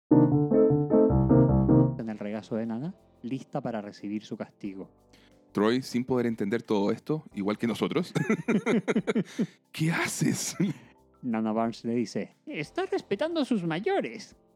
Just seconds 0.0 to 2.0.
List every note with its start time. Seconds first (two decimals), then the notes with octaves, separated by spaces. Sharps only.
0.11 C3 D#3 A#3 D4
0.32 D3
0.51 A3 C4 D#4 A4
0.70 D3
0.90 A3 C4 D#4 A4
1.10 C2
1.29 C3 D#3 A#3
1.48 C2
1.68 C3 D#3 A#3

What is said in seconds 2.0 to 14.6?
en el regazo de Nana, lista para recibir su castigo. Troy, sin poder entender todo esto, igual que nosotros. ¿Qué haces? Nana Barnes le dice, está respetando a sus mayores.